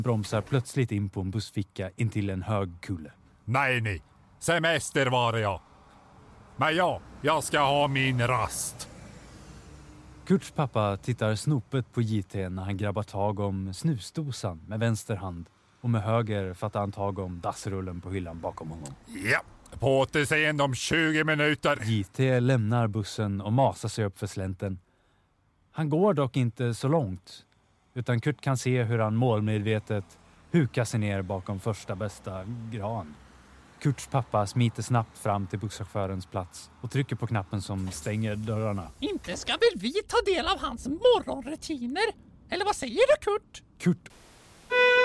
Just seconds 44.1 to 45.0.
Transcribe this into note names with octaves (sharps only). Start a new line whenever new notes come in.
B4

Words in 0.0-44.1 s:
bromsar plötsligt in på en bussficka intill en hög kulle. Nej ni, semester var det ja. Men ja, jag ska ha min rast. Kurts pappa tittar snopet på JT när han grabbar tag om snusdosan med vänster hand och med höger fattar han tag om dassrullen på hyllan bakom honom. Ja, på återseende om 20 minuter. JT lämnar bussen och masar sig upp för slänten. Han går dock inte så långt, utan Kurt kan se hur han målmedvetet hukar sig ner bakom första bästa gran. Kurts pappa smiter snabbt fram till busschaufförens plats och trycker på knappen som stänger dörrarna. Inte ska väl vi ta del av hans morgonrutiner? Eller vad säger du Kurt? Kurt